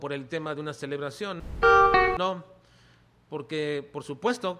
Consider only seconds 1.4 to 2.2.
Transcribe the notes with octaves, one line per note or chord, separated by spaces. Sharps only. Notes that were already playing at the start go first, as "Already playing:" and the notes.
G4 A#4
F#4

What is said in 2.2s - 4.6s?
no porque por supuesto